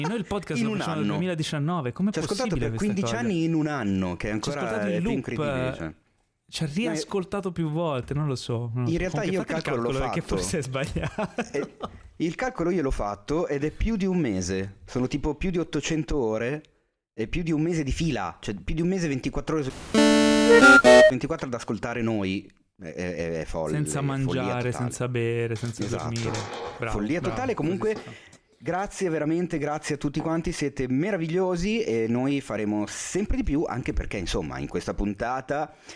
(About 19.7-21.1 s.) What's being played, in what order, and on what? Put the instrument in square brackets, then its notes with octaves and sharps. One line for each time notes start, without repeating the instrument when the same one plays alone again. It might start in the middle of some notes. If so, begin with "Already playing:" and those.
[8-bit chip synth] A3 D4
[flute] A#4
[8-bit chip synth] C4 C#4 G4 [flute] F6
[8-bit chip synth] B3 F#4 A4 [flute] D#5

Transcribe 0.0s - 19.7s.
Noi il podcast in lo facciamo nel 2019. Come Ci ha ascoltato per 15 cosa? anni in un anno, che è ancora è più incredibile. Cioè. Ci ha riascoltato più volte, non lo so. Non in realtà io il calcolo, calcolo l'ho fatto. Che forse è sbagliato. Eh, il calcolo io l'ho fatto ed è più di un mese. Sono tipo più di 800 ore è più di un mese di fila, cioè più di un mese 24 ore su